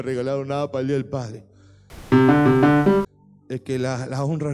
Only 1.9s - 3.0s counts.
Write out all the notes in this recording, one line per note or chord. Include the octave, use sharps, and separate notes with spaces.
C3
D3
C3
D3
G3